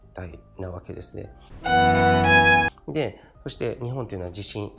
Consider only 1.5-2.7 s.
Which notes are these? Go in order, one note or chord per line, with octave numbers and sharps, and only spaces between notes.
F#2 E3 B3 F#5
F#5
G#5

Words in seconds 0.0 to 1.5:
態なわけですね。